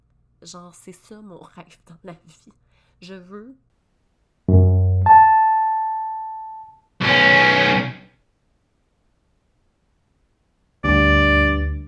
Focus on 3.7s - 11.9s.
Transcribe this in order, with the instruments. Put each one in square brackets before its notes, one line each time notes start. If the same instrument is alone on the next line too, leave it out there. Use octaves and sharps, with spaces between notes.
[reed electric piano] F#2
A5
[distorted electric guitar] B1 C#4
[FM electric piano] D2 [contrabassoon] G2 [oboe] D5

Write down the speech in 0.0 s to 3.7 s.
Genre, c'est ça mon rêve dans la vie. Je veux